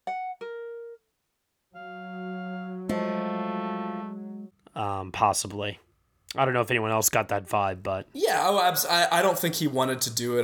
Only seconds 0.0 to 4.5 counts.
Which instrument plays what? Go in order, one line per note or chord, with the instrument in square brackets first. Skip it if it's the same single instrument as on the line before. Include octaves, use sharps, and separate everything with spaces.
[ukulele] F#5
A#4
[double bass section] F#3 [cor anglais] F5
[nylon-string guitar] F3 [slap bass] G#3 [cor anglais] A3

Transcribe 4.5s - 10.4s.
um, possibly. I don't know if anyone else got that vibe, but Yeah, oh, I, I don't think he wanted to do it.